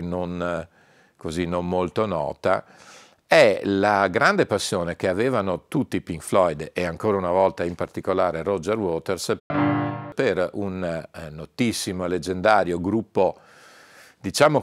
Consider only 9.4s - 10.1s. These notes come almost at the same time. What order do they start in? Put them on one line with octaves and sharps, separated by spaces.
D3 G2 A#2